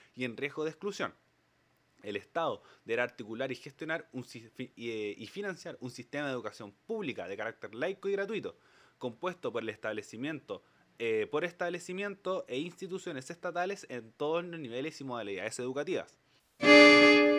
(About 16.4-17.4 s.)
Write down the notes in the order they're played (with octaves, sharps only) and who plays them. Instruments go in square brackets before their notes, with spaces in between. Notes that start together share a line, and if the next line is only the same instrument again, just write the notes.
[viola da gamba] D4 G#4 D5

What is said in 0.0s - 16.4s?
y en riesgo de exclusión. El Estado deberá articular y gestionar eh, y financiar un sistema de educación pública de carácter laico y gratuito, compuesto por el establecimiento eh, por establecimiento e instituciones estatales en todos los niveles y modalidades educativas.